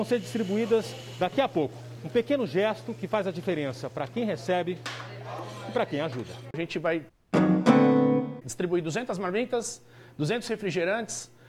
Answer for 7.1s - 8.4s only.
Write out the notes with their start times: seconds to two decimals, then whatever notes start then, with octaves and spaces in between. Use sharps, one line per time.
7.34 F2 G#2 D#3 F#3
7.66 A#2 D3 A3 B3 C4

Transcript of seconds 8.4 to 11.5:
distribuir 200 marmitas, 200 refrigerantes,